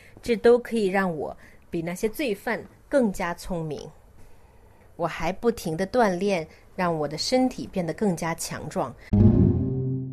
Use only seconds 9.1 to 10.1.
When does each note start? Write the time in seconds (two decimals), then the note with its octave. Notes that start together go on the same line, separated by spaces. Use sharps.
9.13 G#2
9.20 A#2
9.27 F#2
9.34 C3